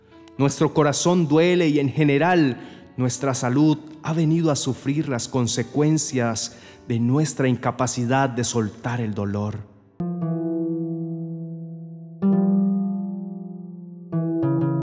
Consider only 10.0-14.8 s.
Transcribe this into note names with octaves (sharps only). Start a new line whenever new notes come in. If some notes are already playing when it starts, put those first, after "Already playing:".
Already playing: F3
E3
G3
F3
E3
C#3
C#3